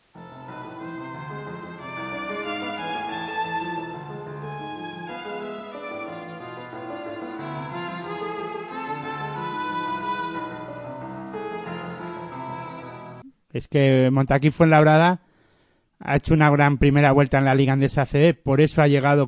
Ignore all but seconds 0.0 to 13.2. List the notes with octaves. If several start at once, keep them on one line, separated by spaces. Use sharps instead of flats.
F1 A4
C3
B1 B4
A2
E3 C5
C3
D2
G#3
F2
F2
C3 D5
C2
D4
G#3
G#2 F5
B3
A1 G#5
A2
E2 A5
A3
E2
F3
E1
D2
G#3
D2
A3 G#5
G#2
F3
F3
B3 F5
G#3
B3 E5
B3
D4 D5
A2
A1 F4
A1
B2 F4
B3
A2 F4
D4
A2
B3
D2 E4
C3
F3 F4
F3
E2 G#4
A3
F3
A3
C4 A4
D3
D2 A4
G#3
F3 B4
G#2
F3
C2
G#3 B4
E3
B1
B1
D4
C3
C2
C2
A3 G#4
F1
F1 F4
F1
F3 E4
E1
C3 E4
E1
E1
B2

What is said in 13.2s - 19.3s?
es que Montaquí fue labrada ha hecho una gran primera vuelta en la Liga Andesa ACB, por eso ha llegado